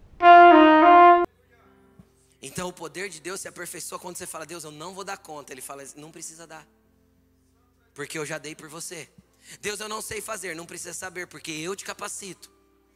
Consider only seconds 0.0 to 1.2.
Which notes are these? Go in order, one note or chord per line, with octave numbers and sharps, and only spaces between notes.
F4
D#4
F4